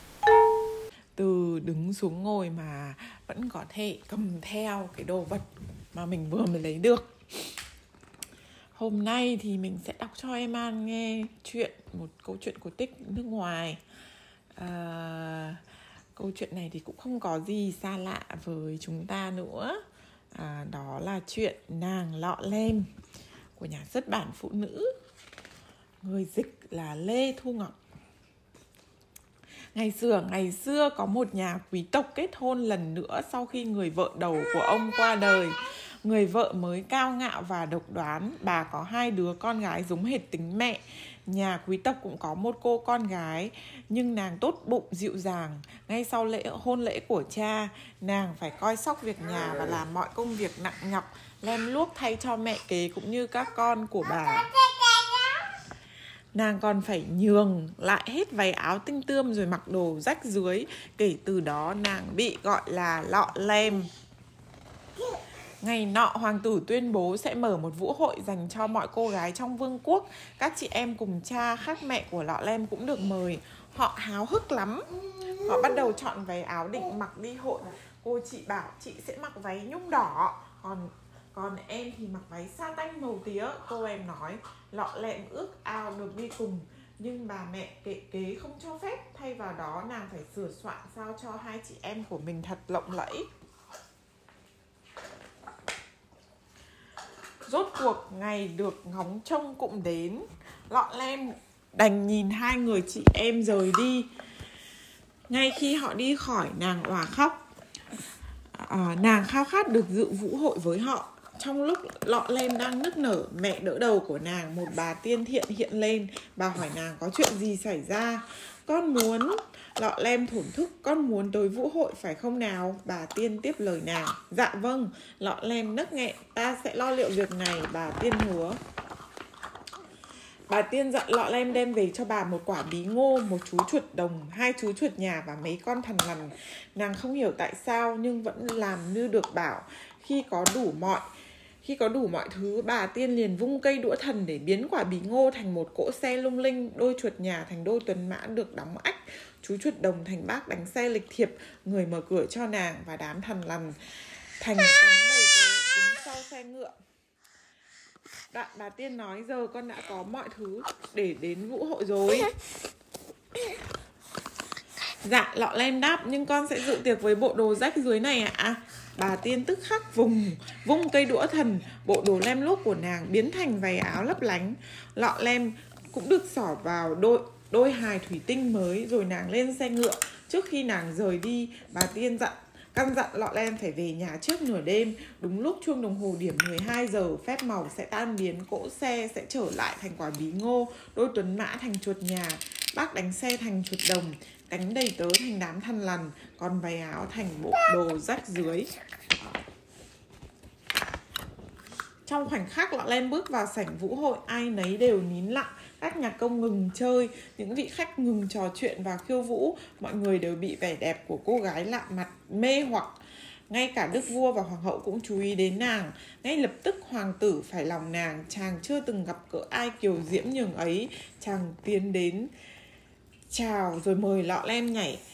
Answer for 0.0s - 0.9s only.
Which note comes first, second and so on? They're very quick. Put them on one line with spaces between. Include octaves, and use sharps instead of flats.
G#5 A4 A#5